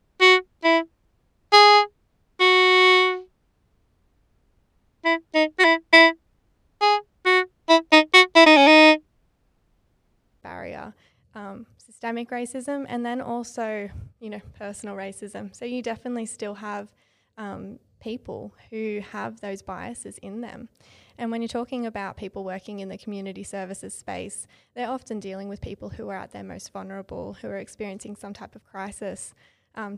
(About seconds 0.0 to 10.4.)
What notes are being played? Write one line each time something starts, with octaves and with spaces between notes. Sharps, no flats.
F#4
E4
G#4
F#4
E4
D#4
F#4
E4
E4
G#4
F#4
E4
D#4
F#4
E4
D#4
C#4
D#4